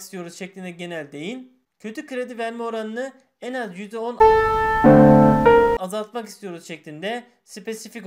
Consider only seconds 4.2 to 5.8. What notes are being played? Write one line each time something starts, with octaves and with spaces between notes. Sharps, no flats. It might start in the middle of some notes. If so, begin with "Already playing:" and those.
Already playing: A4
D3 A3 C4
A#4